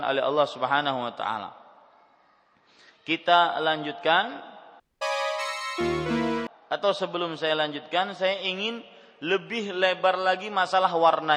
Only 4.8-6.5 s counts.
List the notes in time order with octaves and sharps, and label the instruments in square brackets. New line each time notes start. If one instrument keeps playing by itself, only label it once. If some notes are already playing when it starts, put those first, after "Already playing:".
[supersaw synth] C#5 D#5 G#5 B5 D6 D#6
C6 E6 A#6 C#7
D#2 F4 C#6
A#3 E4 B4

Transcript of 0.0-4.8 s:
oleh Allah Subhanahu wa taala. Kita lanjutkan